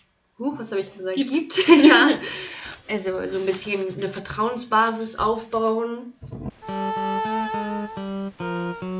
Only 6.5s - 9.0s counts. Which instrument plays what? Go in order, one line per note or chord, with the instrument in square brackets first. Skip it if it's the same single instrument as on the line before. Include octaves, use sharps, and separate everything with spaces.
[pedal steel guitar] G3 [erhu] A4
[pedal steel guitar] G3
A3
G#3
G3
[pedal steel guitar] F3 [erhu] A#4
[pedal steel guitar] F#3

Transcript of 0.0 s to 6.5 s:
Huch, was habe ich gesagt? Gibt. Gibt. ja. Also so ein bisschen eine Vertrauensbasis aufbauen,